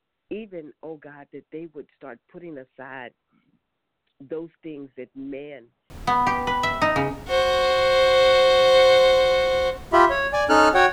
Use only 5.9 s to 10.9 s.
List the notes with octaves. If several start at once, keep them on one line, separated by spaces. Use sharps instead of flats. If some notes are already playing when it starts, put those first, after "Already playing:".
B3
G4
B4
E5
D#4
C#3
F#4 C5
F4 G4 E5 B5
C#5
D5 G#5
C#4 D#4 A4 F6 F#6
F#4 C#5 F#5 G5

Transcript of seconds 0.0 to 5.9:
Even, oh God, that they would start putting aside those things that man